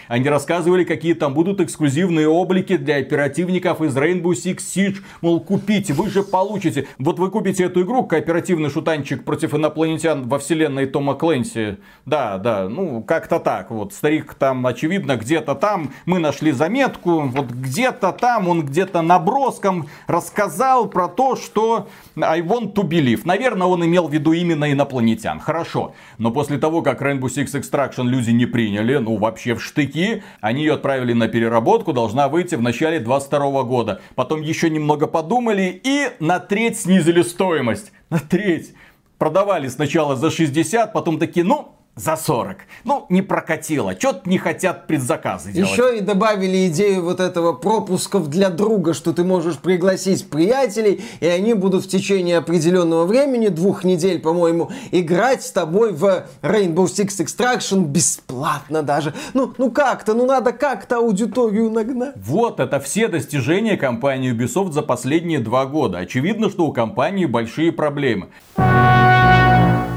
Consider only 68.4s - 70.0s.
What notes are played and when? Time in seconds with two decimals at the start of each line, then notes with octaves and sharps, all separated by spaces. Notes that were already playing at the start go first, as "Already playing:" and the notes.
68.58 F#1 B2 F#4
69.21 A#1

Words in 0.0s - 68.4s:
Они рассказывали, какие там будут эксклюзивные облики для оперативников из Rainbow Six Siege. Мол, купите, вы же получите. Вот вы купите эту игру, кооперативный шутанчик против инопланетян во вселенной Тома Клэнси. Да, да, ну как-то так. Вот старик там, очевидно, где-то там мы нашли заметку. Вот где-то там он где-то наброском рассказал про то, что I want to believe. Наверное, он имел в виду именно инопланетян. Хорошо. Но после того, как Rainbow Six Extraction люди не приняли, ну вообще в штыки, они ее отправили на переработку, должна выйти в начале 22 года. Потом еще немного подумали и на треть снизили стоимость. На треть. Продавали сначала за 60, потом такие, ну, за 40. Ну, не прокатило. Что-то не хотят предзаказы делать. Еще и добавили идею вот этого пропусков для друга, что ты можешь пригласить приятелей, и они будут в течение определенного времени, двух недель, по-моему, играть с тобой в Rainbow Six Extraction бесплатно даже. Ну, ну как-то, ну надо как-то аудиторию нагнать. Вот это все достижения компании Ubisoft за последние два года. Очевидно, что у компании большие проблемы.